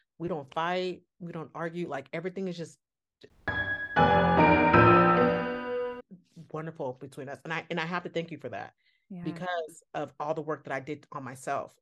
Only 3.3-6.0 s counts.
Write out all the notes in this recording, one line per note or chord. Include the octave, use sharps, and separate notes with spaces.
G#6
F1 B3 D5 G#5 F#6
E2 D#4 A#4 D7
A#1 F3 B3 E6 G6 D#7
B3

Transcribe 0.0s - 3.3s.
we don't fight, we don't argue. Like everything is just